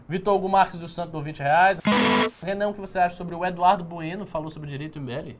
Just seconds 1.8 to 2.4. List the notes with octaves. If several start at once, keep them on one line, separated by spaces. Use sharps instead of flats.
G#3 B3 A4 B4